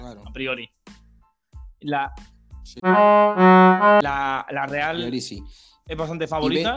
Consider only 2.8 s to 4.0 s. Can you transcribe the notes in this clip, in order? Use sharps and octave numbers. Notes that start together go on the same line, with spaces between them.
F#3
G#3
F#3
G#3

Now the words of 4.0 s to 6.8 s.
la, la A Real priori sí. Es bastante favorita.